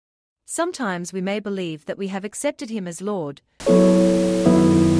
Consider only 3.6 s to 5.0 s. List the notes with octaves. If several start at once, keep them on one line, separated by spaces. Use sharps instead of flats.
F#3 B3 E4 A4 C#5
F#2 D#3 F#3 B3 E4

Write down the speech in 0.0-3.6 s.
Sometimes we may believe that we have accepted Him as Lord,